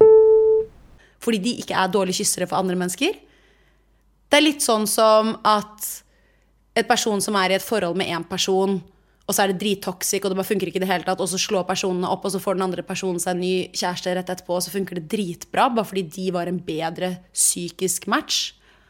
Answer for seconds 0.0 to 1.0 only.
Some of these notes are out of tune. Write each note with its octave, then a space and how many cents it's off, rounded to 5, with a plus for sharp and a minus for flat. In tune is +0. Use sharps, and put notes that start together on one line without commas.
A4 -5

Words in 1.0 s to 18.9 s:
Fordi de ikke er dårlige kyssere for andre mennesker. Det er litt sånn som at et person som er i et forhold med én person, og så er det drittoxic, og det bare funker ikke i det hele tatt, og så slår personene opp, og så får den andre personen seg en ny kjæreste rett etterpå, og så funker det dritbra, bare fordi de var en bedre psykisk match.